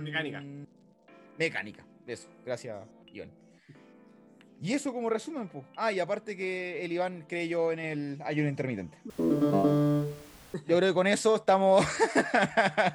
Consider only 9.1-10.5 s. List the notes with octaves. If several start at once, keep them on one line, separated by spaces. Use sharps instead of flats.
E2
D3
D3
G2
D3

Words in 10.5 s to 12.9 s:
Yo creo que con eso estamos.